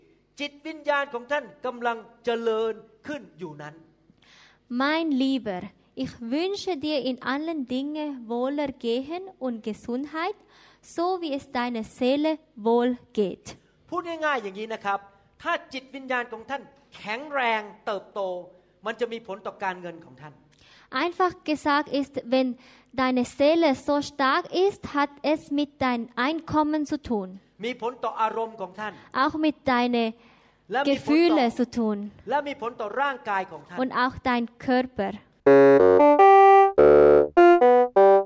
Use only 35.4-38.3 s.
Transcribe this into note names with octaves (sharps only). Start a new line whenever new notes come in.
C#3
F#2
D4
G4
D2
F4
B3
G3